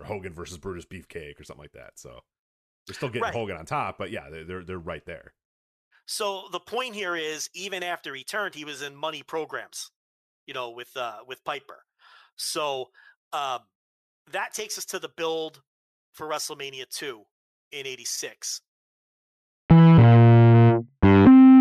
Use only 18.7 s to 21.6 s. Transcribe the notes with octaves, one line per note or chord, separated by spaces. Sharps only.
E3
A#2
G2
C4